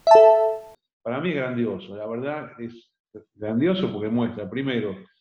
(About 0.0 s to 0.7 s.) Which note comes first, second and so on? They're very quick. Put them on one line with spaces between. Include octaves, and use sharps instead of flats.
E5 A5 A4